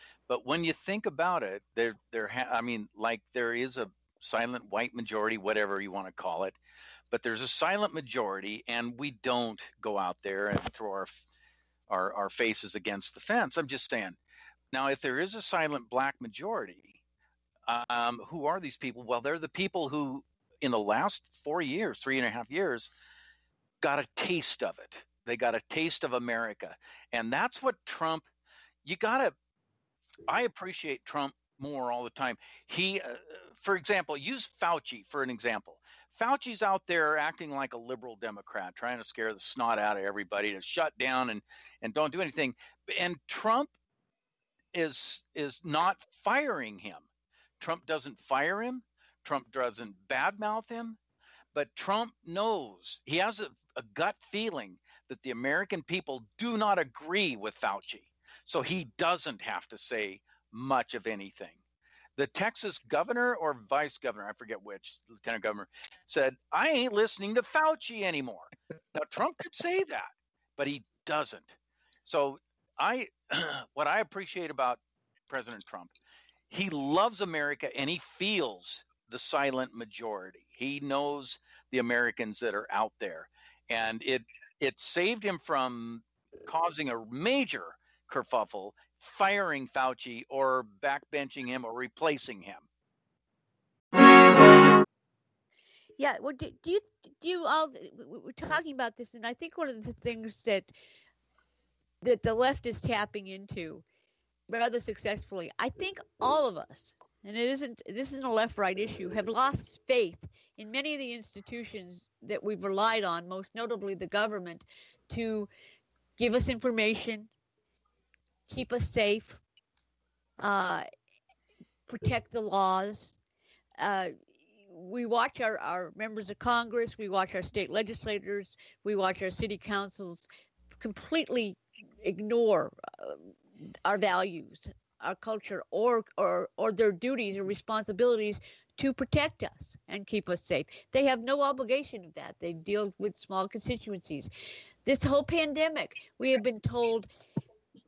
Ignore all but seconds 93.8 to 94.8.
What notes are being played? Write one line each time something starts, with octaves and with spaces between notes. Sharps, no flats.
F#3 A#3 C#4 C#5
D#3 G#3 C#4 F#4